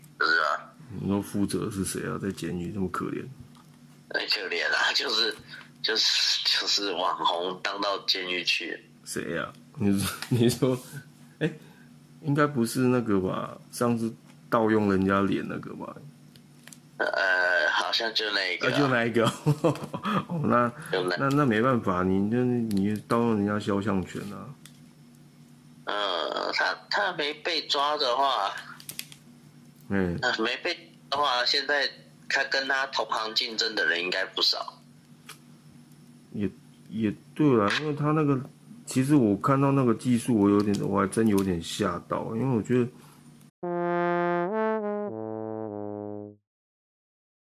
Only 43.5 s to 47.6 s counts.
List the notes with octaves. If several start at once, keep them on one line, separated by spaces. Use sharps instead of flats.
F3
A3
G#3
A2
G#2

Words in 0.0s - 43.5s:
是吧？你说负责是谁啊？在监狱这么可怜？很可怜啊，就是就是就是网红当到监狱去。谁呀？你说， 你说，哎，应该不是那个吧？上次盗用人家脸那个吧？呃，好像就那一个，就那一个。哦，那那那没办法，你那你盗用人家肖像权啊？呃，他他没被抓的话，嗯，没被的话，现在他跟他同行竞争的人应该不少。也也对了，因为他那个。其实我看到那个技术，我有点，我还真有点吓到，因为我觉得，